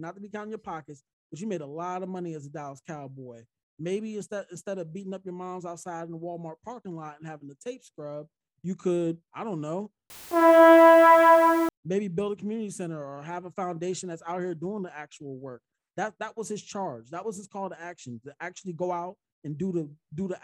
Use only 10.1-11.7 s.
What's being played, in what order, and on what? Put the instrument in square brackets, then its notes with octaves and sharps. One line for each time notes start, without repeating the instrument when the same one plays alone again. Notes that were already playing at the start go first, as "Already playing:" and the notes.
[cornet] E4